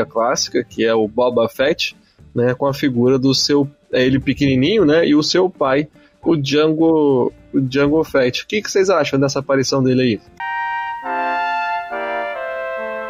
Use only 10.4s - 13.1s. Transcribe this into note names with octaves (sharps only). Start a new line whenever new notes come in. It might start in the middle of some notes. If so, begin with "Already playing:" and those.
Already playing: G5 A#5
C4 E4 G4 F5 A5
A#3 E4 G4 D5 F5
C5 E5
A3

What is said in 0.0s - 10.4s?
clássica, que é o Boba Fett, né, com a figura do seu é ele pequenininho, né, e o seu pai, o Django, o Django Fett. O que, que vocês acham dessa aparição dele aí?